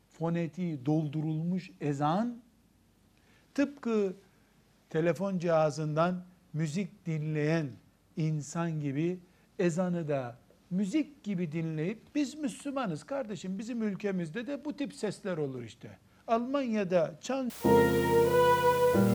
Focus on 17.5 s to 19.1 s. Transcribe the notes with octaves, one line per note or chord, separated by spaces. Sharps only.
F2 C#3 F3 G#3 C4 A#4
B4
A#2 G3 A#3